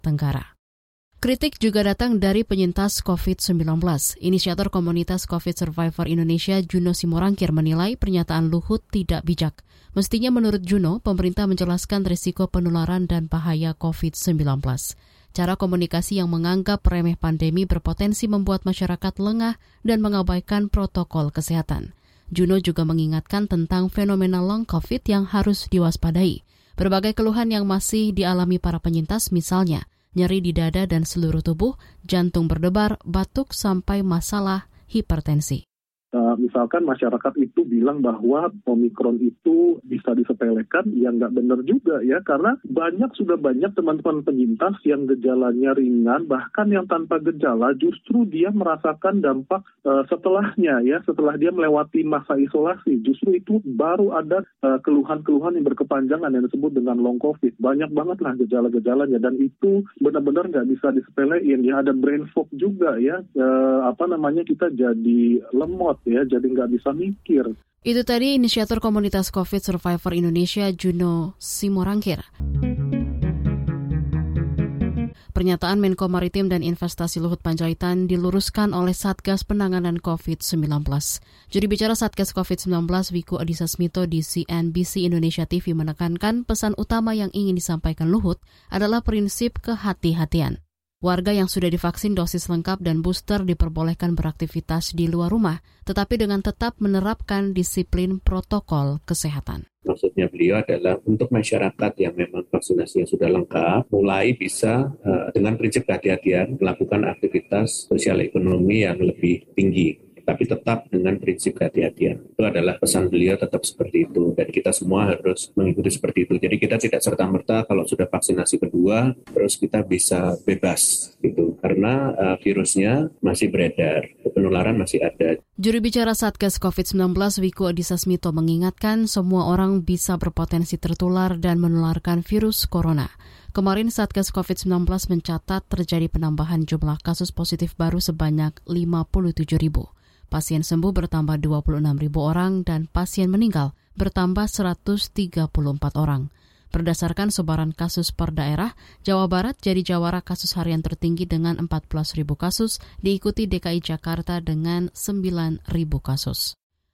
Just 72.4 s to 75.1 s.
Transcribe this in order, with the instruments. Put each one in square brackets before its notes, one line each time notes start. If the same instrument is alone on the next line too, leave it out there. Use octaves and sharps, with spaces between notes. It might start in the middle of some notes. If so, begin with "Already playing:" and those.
Already playing: [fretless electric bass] C#2
C#3
G#3 B3
C#3
A#3 C#4
C#2
C#2 D#3 F#3
C#3 E3 G#3
C#3 E3
C#2 D#3
D#2 D#3
C#3 E3
C#3 E3 G#3
D#2 F#3 A#3
A#3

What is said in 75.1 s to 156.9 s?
Pernyataan Menko Maritim dan Investasi Luhut Panjaitan diluruskan oleh Satgas Penanganan COVID-19. Jadi bicara Satgas COVID-19, Wiku Adhisa Smito di CNBC Indonesia TV menekankan pesan utama yang ingin disampaikan Luhut adalah prinsip kehati-hatian. Warga yang sudah divaksin dosis lengkap dan booster diperbolehkan beraktivitas di luar rumah, tetapi dengan tetap menerapkan disiplin protokol kesehatan. Maksudnya beliau adalah untuk masyarakat yang memang vaksinasinya sudah lengkap, mulai bisa uh, dengan prinsip kehati-hatian melakukan aktivitas sosial ekonomi yang lebih tinggi tapi tetap dengan prinsip kehati-hatian. Itu adalah pesan beliau tetap seperti itu dan kita semua harus mengikuti seperti itu. Jadi kita tidak serta-merta kalau sudah vaksinasi kedua terus kita bisa bebas gitu karena uh, virusnya masih beredar, penularan masih ada. Juru bicara Satgas COVID-19 Wiku Adhisa Smito mengingatkan semua orang bisa berpotensi tertular dan menularkan virus corona. Kemarin Satgas COVID-19 mencatat terjadi penambahan jumlah kasus positif baru sebanyak 57 ribu. Pasien sembuh bertambah 26 ribu orang dan pasien meninggal bertambah 134 orang. Berdasarkan sebaran kasus per daerah, Jawa Barat jadi jawara kasus harian tertinggi dengan 14 ribu kasus, diikuti DKI Jakarta dengan 9 ribu kasus.